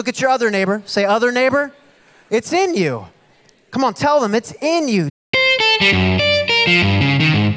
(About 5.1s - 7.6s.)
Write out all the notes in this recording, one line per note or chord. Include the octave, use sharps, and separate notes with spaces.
C5
A4
G3
F#2
D5
A#4
F3
G2
C#3
D#3
G#2